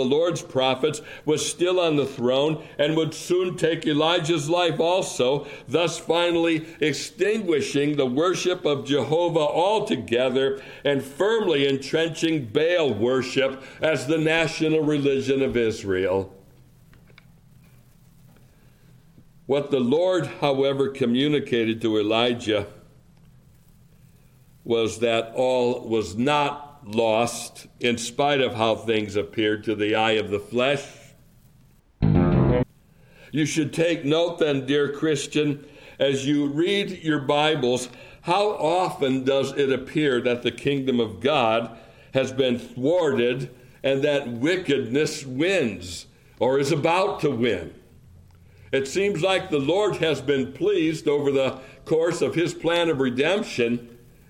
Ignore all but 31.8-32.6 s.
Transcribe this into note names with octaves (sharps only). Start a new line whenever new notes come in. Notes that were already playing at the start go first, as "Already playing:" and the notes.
G#1
F2
C2
B2